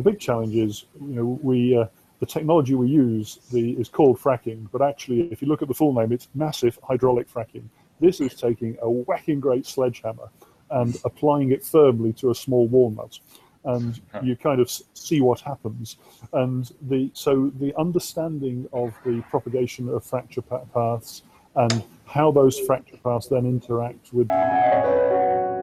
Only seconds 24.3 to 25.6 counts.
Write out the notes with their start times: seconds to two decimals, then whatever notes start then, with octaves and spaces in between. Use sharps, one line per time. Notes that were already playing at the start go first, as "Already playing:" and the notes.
Already playing: E5 F#5 G#5
24.42 G#5
24.52 F#5
24.61 D#5
24.71 C#5
24.84 B4
25.11 F#4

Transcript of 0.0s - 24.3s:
big challenge is, you know, we uh, the technology we use the, is called fracking, but actually, if you look at the full name, it's massive hydraulic fracking. This is taking a whacking great sledgehammer and applying it firmly to a small walnut, and you kind of see what happens. And the so the understanding of the propagation of fracture paths and how those fracture paths then interact with